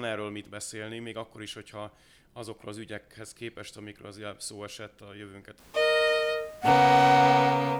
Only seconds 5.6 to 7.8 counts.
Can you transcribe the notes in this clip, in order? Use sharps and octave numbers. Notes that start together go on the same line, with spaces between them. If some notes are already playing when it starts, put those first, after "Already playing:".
A#4 D#5
C#3 A#3 B3 F#5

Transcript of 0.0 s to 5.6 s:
erről mit beszélni, még akkor is, hogyha azokról az ügyekhez képest, amikről az szó esett, a jövőnket